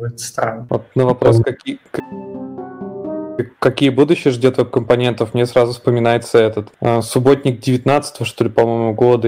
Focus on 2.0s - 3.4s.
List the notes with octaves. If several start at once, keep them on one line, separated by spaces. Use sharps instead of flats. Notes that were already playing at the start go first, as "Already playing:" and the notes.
Already playing: C4 A5
G3
C4
F#4
G3
D#4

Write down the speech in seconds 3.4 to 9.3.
какие будущее ждет веб-компонентов, мне сразу вспоминается этот э, субботник 19 что ли, по-моему, года